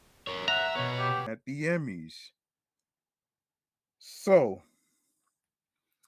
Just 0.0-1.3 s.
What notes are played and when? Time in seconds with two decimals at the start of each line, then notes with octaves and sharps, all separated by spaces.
0.27 A#4 C#5
0.48 E5 F#5 A#5
0.75 B2 B3 C#5
0.99 G4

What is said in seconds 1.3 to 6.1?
at the Emmys. So,